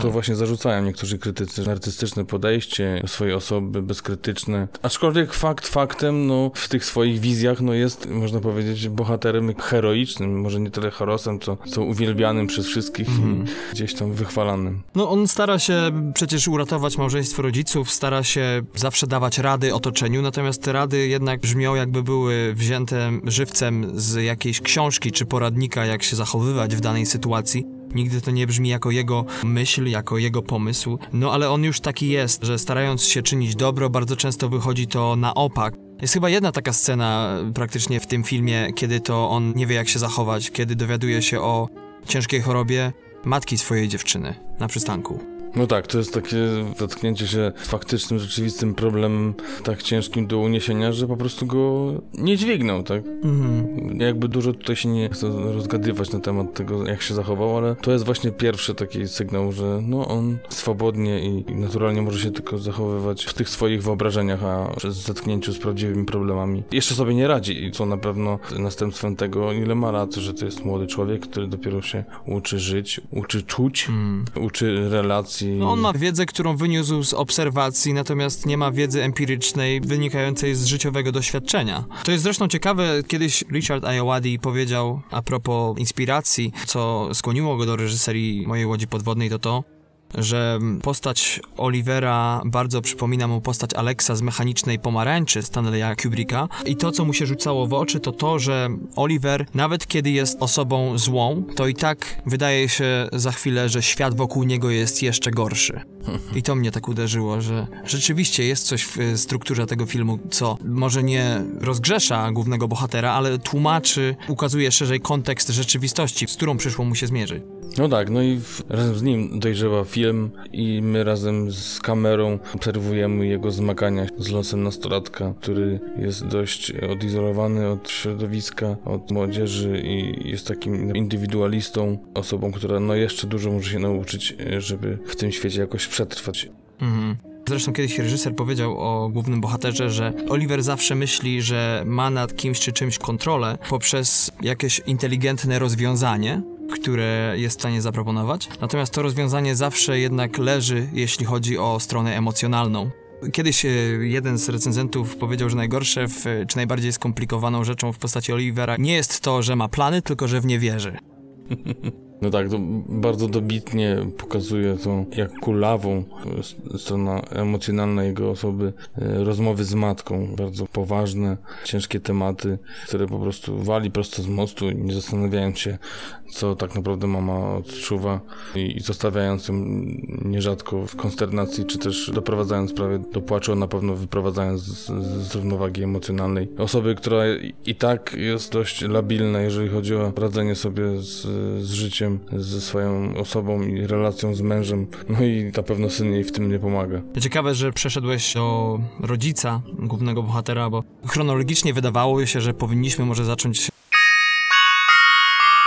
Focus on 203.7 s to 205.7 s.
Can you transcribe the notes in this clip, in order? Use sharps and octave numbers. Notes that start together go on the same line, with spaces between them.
D#6 G#6 A#6 C#7 D#7
C#6 F#6 G#6 C#7 F7 F#7
D#6 F6 A#6 C7 C#7
D6 C7 G7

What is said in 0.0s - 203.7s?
to właśnie zarzucają niektórzy krytycy. Narcystyczne podejście swojej osoby, bezkrytyczne. Aczkolwiek fakt faktem, no w tych swoich wizjach, no jest, można powiedzieć, bohaterem heroicznym. Może nie tyle herosem, co, co uwielbianym przez wszystkich Mhm. i gdzieś tam wychwalanym. No on stara się przecież uratować małżeństwo rodziców, stara się zawsze dawać rady otoczeniu, natomiast te rady jednak brzmią jakby były wzięte żywcem z jakiejś książki czy poradnika, jak się zachowywać w danej sytuacji. Nigdy to nie brzmi jako jego myśl, jako jego pomysł. No ale on już taki jest, że starając się czynić dobro, bardzo często wychodzi to na opak. Jest chyba jedna taka scena praktycznie w tym filmie, kiedy to on nie wie jak się zachować, kiedy dowiaduje się o ciężkiej chorobie matki swojej dziewczyny na przystanku. No tak, to jest takie zetknięcie się z faktycznym, rzeczywistym problemem tak ciężkim do uniesienia, że po prostu go nie dźwignął, tak? Mhm. Jakby dużo tutaj się nie chcę rozgadywać na temat tego, jak się zachował, ale to jest właśnie pierwszy taki sygnał, że no on swobodnie i naturalnie może się tylko zachowywać w tych swoich wyobrażeniach, a przez zetknięciu z prawdziwymi problemami jeszcze sobie nie radzi i co na pewno następstwem tego, ile ma lat, że to jest młody człowiek, który dopiero się uczy żyć, uczy czuć, Mm. uczy relacji. No on ma wiedzę, którą wyniósł z obserwacji, natomiast nie ma wiedzy empirycznej wynikającej z życiowego doświadczenia. To jest zresztą ciekawe, kiedyś Richard Ayoade powiedział a propos inspiracji, co skłoniło go do reżyserii Mojej Łodzi Podwodnej, to to, że postać Olivera bardzo przypomina mu postać Alexa z Mechanicznej Pomarańczy Stanleya Kubricka i to, co mu się rzucało w oczy, to to, że Oliver, nawet kiedy jest osobą złą, to i tak wydaje się za chwilę, że świat wokół niego jest jeszcze gorszy. I to mnie tak uderzyło, że rzeczywiście jest coś w y, strukturze tego filmu, co może nie rozgrzesza głównego bohatera, ale tłumaczy, ukazuje szerzej kontekst rzeczywistości, z którą przyszło mu się zmierzyć. No tak, no i razem z nim dojrzewa film i my razem z kamerą obserwujemy jego zmagania z losem nastolatka, który jest dość odizolowany od środowiska, od młodzieży i jest takim indywidualistą, osobą, która no jeszcze dużo może się nauczyć, żeby w tym świecie jakoś przetrwać. Mhm. Zresztą kiedyś reżyser powiedział o głównym bohaterze, że Oliver zawsze myśli, że ma nad kimś czy czymś kontrolę poprzez jakieś inteligentne rozwiązanie, które jest w stanie zaproponować. Natomiast to rozwiązanie zawsze jednak leży, jeśli chodzi o stronę emocjonalną. Kiedyś e, jeden z recenzentów powiedział, że najgorsze w, czy najbardziej skomplikowaną rzeczą w postaci Olivera nie jest to, że ma plany, tylko że w nie wierzy. No tak, to bardzo dobitnie pokazuje to, jak kulawą strona emocjonalna jego osoby, e, rozmowy z matką, bardzo poważne, ciężkie tematy, które po prostu wali prosto z mostu, nie zastanawiając się, co tak naprawdę mama odczuwa i, i zostawiając ją nierzadko w konsternacji, czy też doprowadzając prawie do płaczu, a na pewno wyprowadzając z, z równowagi emocjonalnej osoby, która i tak jest dość labilna, jeżeli chodzi o radzenie sobie z, z życiem, ze swoją osobą i relacją z mężem, no i na pewno syn jej w tym nie pomaga. Ciekawe, że przeszedłeś do rodzica głównego bohatera, bo chronologicznie wydawało się, że powinniśmy może zacząć